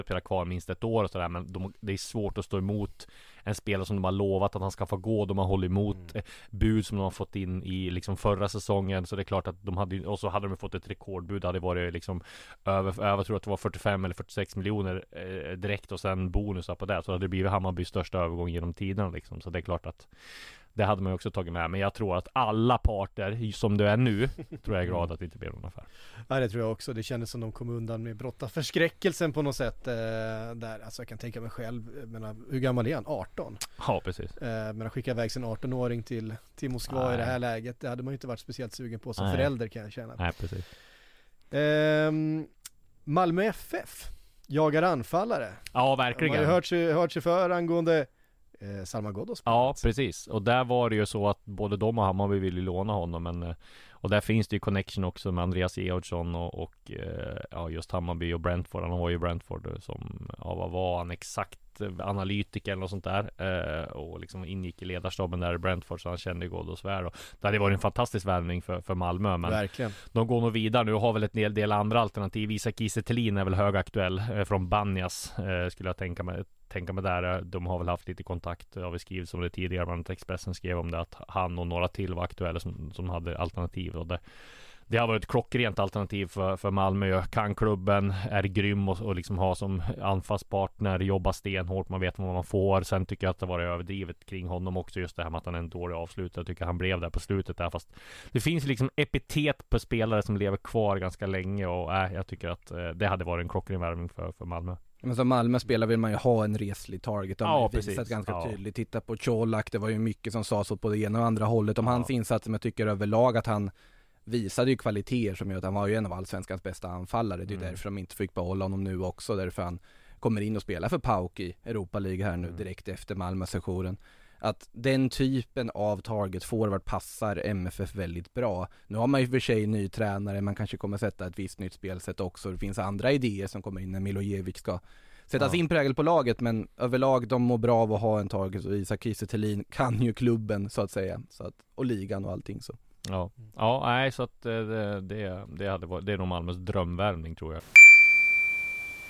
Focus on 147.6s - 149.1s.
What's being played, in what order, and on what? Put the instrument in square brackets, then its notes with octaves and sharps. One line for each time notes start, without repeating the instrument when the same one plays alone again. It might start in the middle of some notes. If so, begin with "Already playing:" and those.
[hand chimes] D7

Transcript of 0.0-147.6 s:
Spelar kvar minst ett år och sådär men de, det är svårt att stå emot en spelare som de har lovat att han ska få gå. De har hållit emot Mm. eh, bud som de har fått in i liksom förra säsongen så det är klart att de hade och så hade de fått ett rekordbud. Det hade varit liksom över, över tror att det var 45 eller 46 miljoner eh, direkt och sen bonusar på det. Så hade det blivit Hammarbys största övergång genom tiderna liksom. Så det är klart att Det hade man ju också tagit med, men jag tror att alla parter, som det är nu, tror jag är glada att det inte blev någon affär. Ja det tror jag också. Det kändes som de kom undan med blotta förskräckelsen på något sätt eh, där. Alltså jag kan tänka mig själv, menar, hur gammal är han? 18? Ja, precis. Eh, men att skicka iväg sin 18-åring till, till Moskva Nej. i det här läget, det hade man ju inte varit speciellt sugen på som Nej. förälder kan jag känna. Nej, precis. Ehm, Malmö FF jagar anfallare. Ja, De har verkligen. ju hört sig, hört sig för angående eh, Salma Ja, precis. Och där var det ju så att både de och Hammarby ville låna honom men eh, Och där finns det ju connection också med Andreas Georgsson och, och eh, ja just Hammarby och Brentford. Han var ju Brentford eh, som, ja vad var han exakt? Analytiker eller något sånt där och liksom ingick i ledarstaben där i Brentford så han kände Ghoddos väl och det hade varit en fantastisk värvning för, för Malmö men Verkligen. de går nog vidare nu och har väl ett del, andra alternativ. Isak Kiese är väl högaktuell från Banjas skulle jag tänka mig tänka mig där. Eh, de har väl haft lite kontakt, eh, har vi skrivit om det tidigare, bland annat Expressen skrev om det att han och några till var aktuella som, som hade alternativ och det det har varit ett klockrent alternativ för, för Malmö. Kan klubben, är grym och, och liksom ha som anfallspartner, jobba stenhårt, man vet vad man får. Sen tycker jag att det var överdrivet kring honom också, just det här med att han är en dålig avslutare. Jag tycker han blev där på slutet där, fast det finns liksom epitet på spelare som lever kvar ganska länge och äh, jag tycker att eh, det hade varit en klockren värvning för, för Malmö. Men som Malmö spelar vill man ju ha en reslig target. De Ja, har ju visat precis. ganska Ja. tydligt. Titta på Colak, det var ju mycket som sades åt både ena och andra hållet om Ja. hans insatser. Men jag tycker överlag att han visade ju kvaliteter som gör att han var ju en av allsvenskans bästa anfallare. Det är Mm. därför de inte fick behålla honom nu också. Därför han kommer in och spelar för Pauk i Europa League här nu Mm. direkt efter Malmö-sessionen. Att den typen av target forward passar MFF väldigt bra. Nu har man ju för sig ny tränare, man kanske kommer sätta ett visst nytt spelsätt också. Det finns andra idéer som kommer in när Milojevic ska sätta Ja. sin prägel på laget men överlag de mår bra av att ha en target och Isak Kiese kan ju klubben så att säga. Så att, och ligan och allting så. Ja, ja nej så att eh, det, det, det hade varit, det är nog Malmös drömvärvning tror jag.